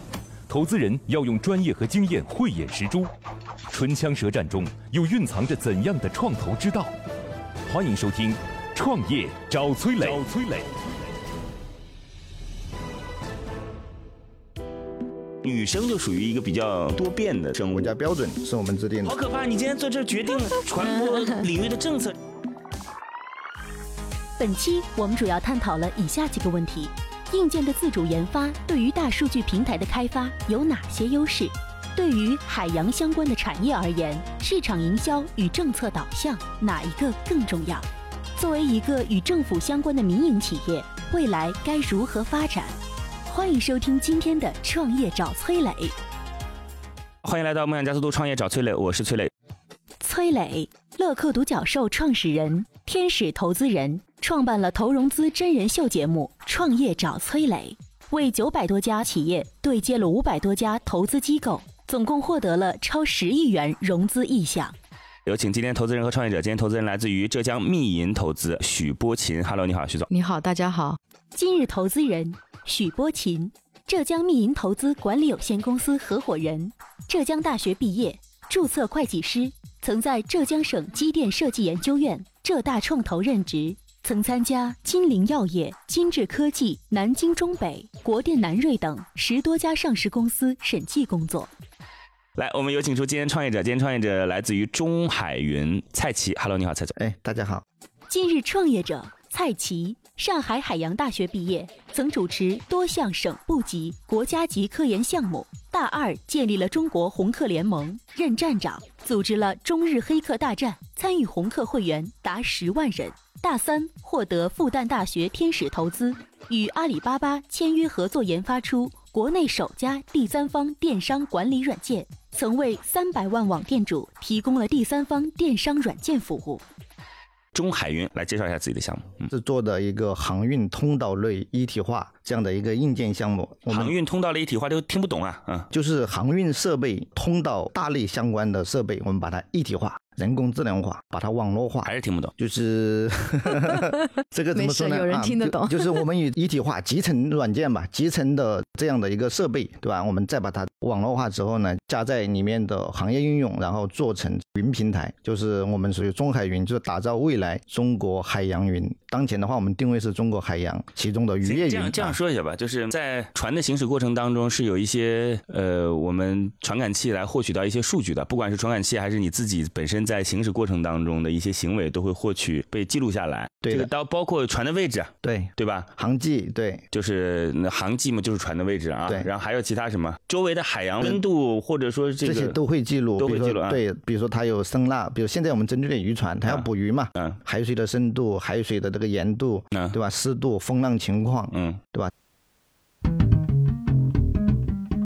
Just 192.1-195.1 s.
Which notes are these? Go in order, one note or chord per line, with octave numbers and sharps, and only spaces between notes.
E3
A1
D#3
C#3
A#3
F1
D#1
G#3
B1
G3
G#3